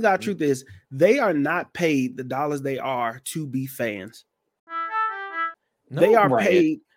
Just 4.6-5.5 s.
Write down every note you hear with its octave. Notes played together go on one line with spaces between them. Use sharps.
E4
A4
G4
E4